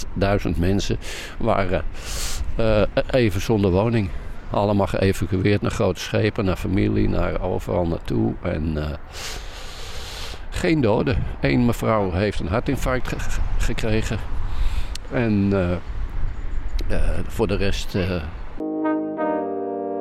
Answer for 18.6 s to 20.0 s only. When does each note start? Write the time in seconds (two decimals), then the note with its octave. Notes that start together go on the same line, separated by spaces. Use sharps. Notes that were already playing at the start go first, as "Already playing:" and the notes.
Already playing: G#1 G#2 D#3
18.80 D#4
19.16 G2 G3 A#3 D#4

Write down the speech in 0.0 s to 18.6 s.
10.000 mensen waren uh, even zonder woning. Allemaal geëvacueerd naar grote schepen, naar familie, naar overal naartoe. En uh, geen doden. Eén mevrouw heeft een hartinfarct ge gekregen. En uh, voor de rest